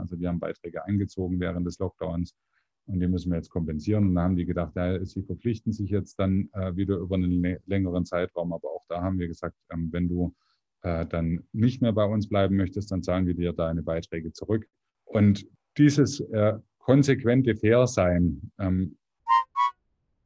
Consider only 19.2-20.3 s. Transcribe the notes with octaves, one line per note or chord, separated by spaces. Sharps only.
A#5 C6
B5 C#6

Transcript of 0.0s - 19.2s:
Also wir haben Beiträge eingezogen während des Lockdowns und die müssen wir jetzt kompensieren. Und da haben die gedacht, ja, sie verpflichten sich jetzt dann äh, wieder über einen längeren Zeitraum. Aber auch da haben wir gesagt, ähm, wenn du äh, dann nicht mehr bei uns bleiben möchtest, dann zahlen wir dir deine Beiträge zurück. Und dieses äh, konsequente Fair-Sein, ähm,